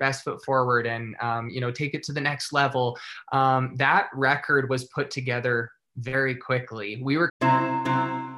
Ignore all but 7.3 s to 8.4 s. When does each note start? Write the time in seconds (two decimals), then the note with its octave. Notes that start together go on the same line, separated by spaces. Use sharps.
7.41 C3 F#3 C4 E4
7.85 C3 F#3 C4 E4